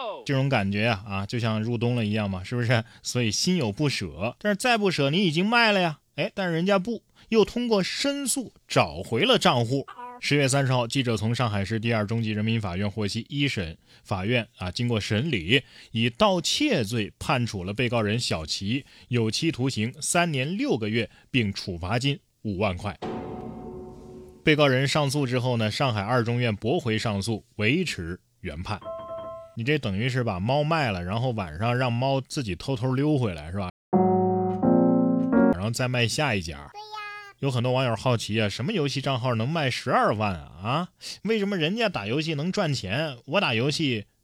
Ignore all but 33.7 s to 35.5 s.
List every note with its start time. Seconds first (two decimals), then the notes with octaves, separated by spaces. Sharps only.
33.93 G#2 F#3
34.63 A#2 F3 G#3 C4
35.32 F#3 A#3 C#4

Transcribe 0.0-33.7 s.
这种感觉啊啊，就像入冬了一样嘛，是不是？所以心有不舍，但是再不舍，你已经卖了呀。哎，但是人家不，又通过申诉找回了账户。十月三十号，记者从上海市第二中级人民法院获悉，一审法院啊经过审理，以盗窃罪判处了被告人小齐有期徒刑三年六个月，并处罚金五万块。被告人上诉之后呢，上海二中院驳回上诉，维持原判。你这等于是把猫卖了，然后晚上让猫自己偷偷溜回来，是吧？